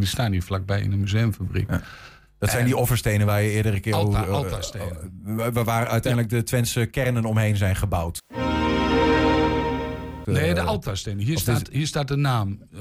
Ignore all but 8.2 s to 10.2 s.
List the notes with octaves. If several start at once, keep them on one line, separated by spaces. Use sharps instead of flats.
A#1 D#2 C4 D#4 A#4